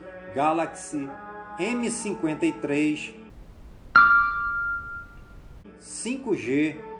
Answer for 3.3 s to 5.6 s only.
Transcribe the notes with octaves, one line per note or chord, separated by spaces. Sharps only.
D6 F6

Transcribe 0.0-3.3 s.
Galaxy M53